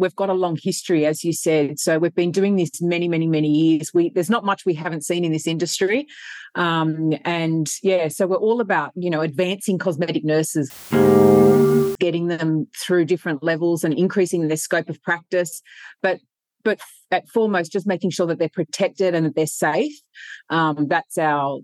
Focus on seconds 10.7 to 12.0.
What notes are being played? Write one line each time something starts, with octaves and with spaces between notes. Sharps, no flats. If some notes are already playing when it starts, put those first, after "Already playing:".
D2 G#2 A#3 G4